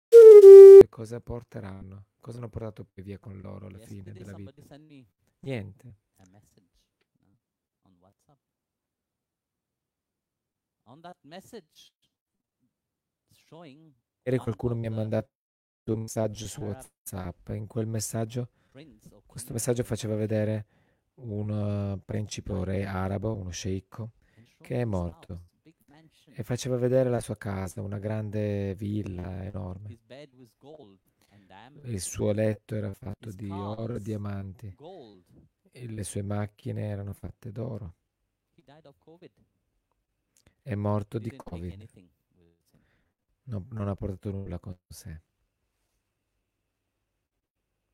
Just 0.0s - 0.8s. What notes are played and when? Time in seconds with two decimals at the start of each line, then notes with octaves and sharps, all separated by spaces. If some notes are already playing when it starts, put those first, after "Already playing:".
0.13 A#4
0.22 A4
0.32 G#4
0.42 G4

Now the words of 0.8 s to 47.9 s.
E cosa porteranno? Cosa hanno portato poi via con loro alla fine della vita? Niente. a message no, on WhatsApp. On that message showing Ieri qualcuno mi ha mandato un messaggio su WhatsApp. In quel messaggio, questo messaggio faceva vedere un uh, principe o re arabo, uno sceicco, che è morto. e faceva vedere la sua casa, una grande villa enorme. Il suo letto era fatto di oro e diamanti. e le sue macchine erano fatte d'oro. He died of COVID. È morto di Covid, him. non, non ha portato nulla con sé.